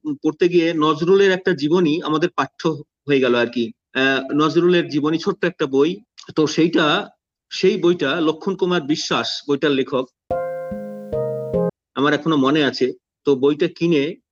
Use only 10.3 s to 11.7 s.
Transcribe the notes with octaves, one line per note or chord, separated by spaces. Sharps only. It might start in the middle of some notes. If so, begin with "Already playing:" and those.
D#3 C5 F5
G#3
C3 A#4 D#5
F3 G#4 C5